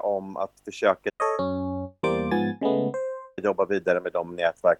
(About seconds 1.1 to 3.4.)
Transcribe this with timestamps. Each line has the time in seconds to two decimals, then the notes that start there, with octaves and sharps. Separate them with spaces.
1.20 A4 C#5 D#5
1.39 F#2 C#4
2.03 E2 G3 A#3 C5 D5 D6
2.31 G#2 F3 B3 G#5 A6
2.61 C#3 G#3 A3 B3
2.94 C5